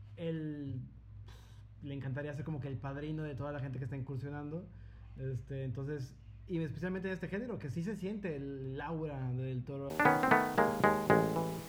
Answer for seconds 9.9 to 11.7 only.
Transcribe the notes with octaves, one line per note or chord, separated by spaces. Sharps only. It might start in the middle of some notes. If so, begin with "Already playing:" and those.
Already playing: D#2
D4
D#3 B3 C#4
C4
D#3 A3 B3
D#2 G#3 A#3
D#2 G#3
A1 G#3
E3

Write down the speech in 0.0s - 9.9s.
pff, le encantaría ser como que el padrino de toda la gente que está incursionando. Este, entonces, y especialmente en este género, que sí se siente el aura del toro